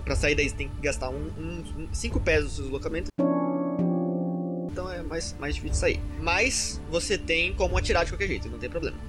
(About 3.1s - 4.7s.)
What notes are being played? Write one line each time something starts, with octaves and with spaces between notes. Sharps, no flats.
F3 B3 C#4 D4 E4 C#5
F3 C4 G4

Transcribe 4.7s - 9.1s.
então é mais, mais difícil sair. Mas você tem como atirar de qualquer jeito, não tem problema.